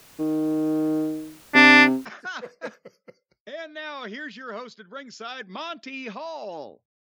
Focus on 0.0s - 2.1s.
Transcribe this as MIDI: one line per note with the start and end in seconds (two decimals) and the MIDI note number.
0.19 1.37 51
1.55 1.96 48
1.55 1.84 62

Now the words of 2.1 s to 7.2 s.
and now here's your host at ringside, Monty Hall,